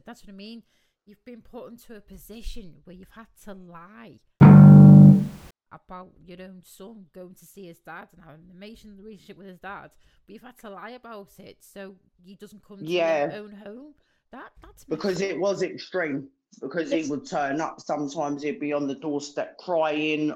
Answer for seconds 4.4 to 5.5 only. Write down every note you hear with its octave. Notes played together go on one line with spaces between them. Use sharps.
D3 G3 A3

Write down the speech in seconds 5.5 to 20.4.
about your own son going to see his dad and having an amazing relationship with his dad, but you've had to lie about it so he doesn't come to yeah. your own home. That that's because it was extreme. Because he would turn up. Sometimes he'd be on the doorstep crying.